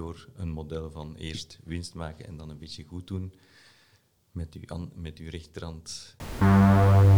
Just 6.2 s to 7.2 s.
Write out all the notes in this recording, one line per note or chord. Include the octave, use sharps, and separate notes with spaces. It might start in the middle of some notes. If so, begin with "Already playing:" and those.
G2